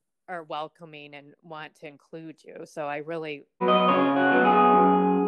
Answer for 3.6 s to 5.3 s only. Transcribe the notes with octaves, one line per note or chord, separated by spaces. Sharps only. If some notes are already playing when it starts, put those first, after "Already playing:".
Already playing: F#3 B3
D#5
C#3 C#5
F#4
F#3 B3
G#4
F#2